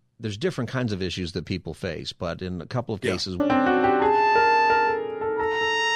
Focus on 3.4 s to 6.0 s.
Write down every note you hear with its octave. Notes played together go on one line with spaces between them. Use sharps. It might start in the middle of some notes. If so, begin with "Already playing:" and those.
Already playing: C#4 D4
C4
F#4
G4
G#4 A5
A#4
A#4
A4
A4
A4 A#5
A4